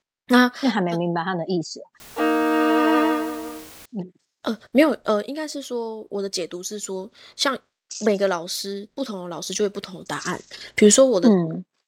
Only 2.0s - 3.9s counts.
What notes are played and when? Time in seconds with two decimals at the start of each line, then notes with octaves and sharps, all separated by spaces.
2.17 A#3 D#4